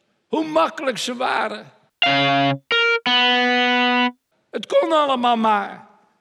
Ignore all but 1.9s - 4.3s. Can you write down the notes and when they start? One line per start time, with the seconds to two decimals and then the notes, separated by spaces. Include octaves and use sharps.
2.03 C#3 F5
2.72 A#4
3.07 B3